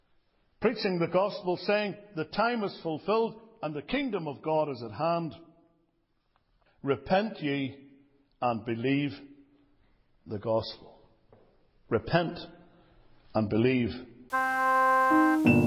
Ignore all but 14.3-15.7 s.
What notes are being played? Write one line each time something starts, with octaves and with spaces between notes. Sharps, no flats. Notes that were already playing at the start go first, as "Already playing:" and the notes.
C4 C5
D#4
G1 A#2 E7